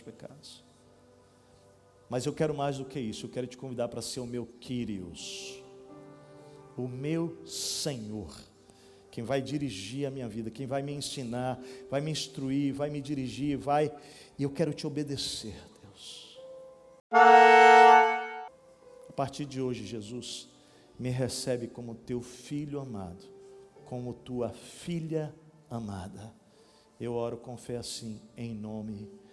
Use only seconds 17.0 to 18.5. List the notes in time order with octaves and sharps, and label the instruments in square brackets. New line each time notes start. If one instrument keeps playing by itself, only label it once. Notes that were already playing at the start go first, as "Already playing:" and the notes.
[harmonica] A#3 A4 F#5